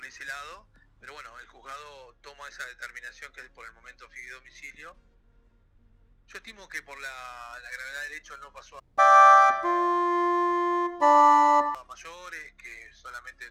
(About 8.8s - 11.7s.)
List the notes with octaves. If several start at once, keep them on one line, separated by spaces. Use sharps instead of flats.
D5 E5 G5 D6
F4
D4 D5 B5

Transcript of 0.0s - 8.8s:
ese lado, pero bueno, el juzgado toma esa determinación que por el momento fije domicilio. Yo estimo que por la, la gravedad del hecho no pasó